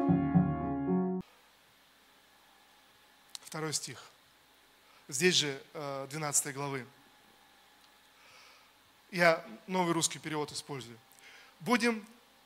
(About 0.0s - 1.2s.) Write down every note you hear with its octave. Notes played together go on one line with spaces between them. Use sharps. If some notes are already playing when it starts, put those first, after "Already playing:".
Already playing: C#4 F4
D#2
D#2
C#3
F#3